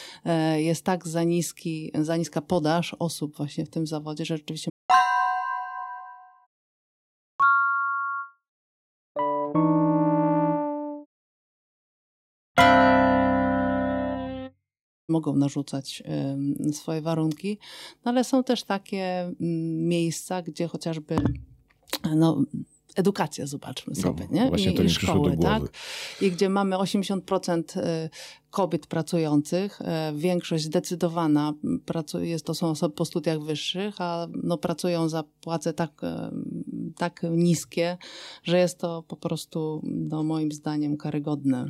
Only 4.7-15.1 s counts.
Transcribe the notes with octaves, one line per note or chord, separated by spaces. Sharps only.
F#5 B5 C6 G6
C#6 F6
D3 D5 B5
E3 D4 D#4 C#6
C2 G2 C4 D4 E5 F5 B5